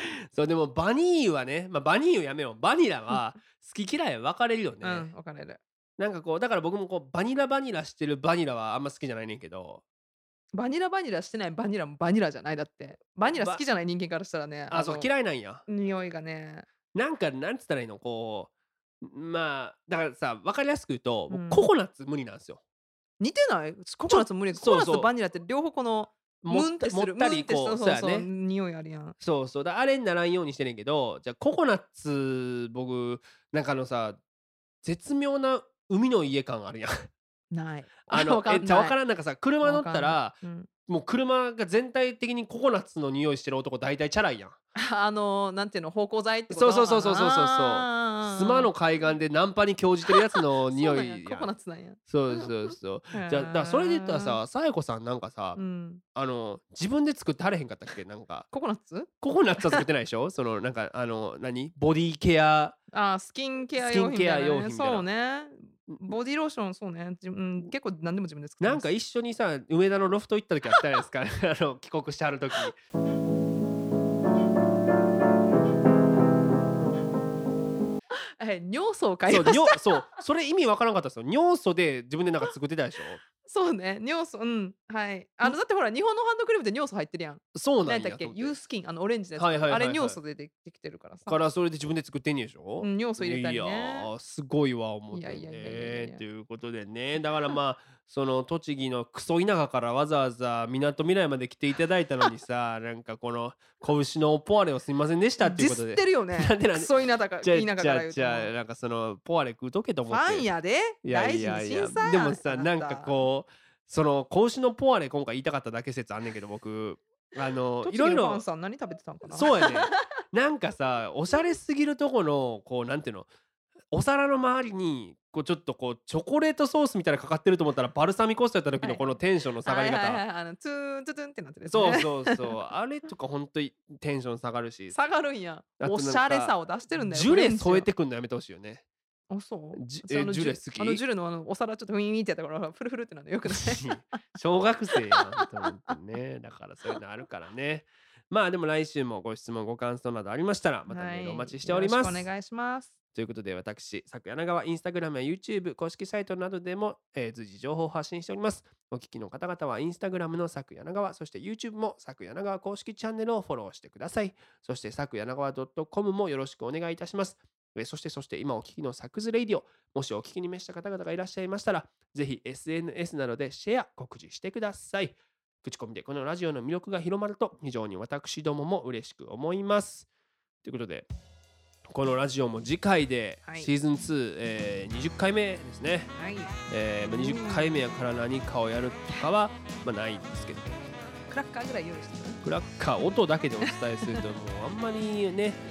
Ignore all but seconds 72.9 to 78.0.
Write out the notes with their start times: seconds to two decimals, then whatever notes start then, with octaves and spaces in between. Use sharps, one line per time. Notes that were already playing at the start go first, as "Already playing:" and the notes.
72.93 A2 E3 G#3 C#4
73.26 A2 E3 G#3 C#4
73.58 A2 E3 G#3 C#4
73.91 A2 E3 G#3 C#4
74.23 A2 F#3 A3 D4 F4
74.55 A2 F#3 A3 D4 F4
74.87 A2 F#3 A3 D4 F4
75.20 A2 F#3 A3 D4 F4
75.52 C3 E3 G#3 C4
75.85 C3 E3 G#3 C4
76.17 C3 E3 G#3 C4
76.49 C3 E3 G#3 C4
76.81 D#3 G#3 C4
77.14 D#3 G#3 C4
77.46 D#3 G#3 C4
77.78 D#3 G#3 C4